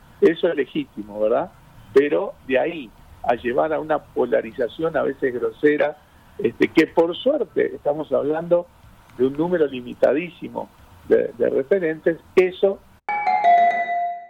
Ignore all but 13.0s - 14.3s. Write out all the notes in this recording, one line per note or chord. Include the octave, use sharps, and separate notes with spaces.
G#5
F#5
F5
F5
F5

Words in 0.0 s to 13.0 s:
Eso es legítimo, ¿verdad? Pero de ahí a llevar a una polarización a veces grosera, este, que por suerte estamos hablando de un número limitadísimo de, referentes, eso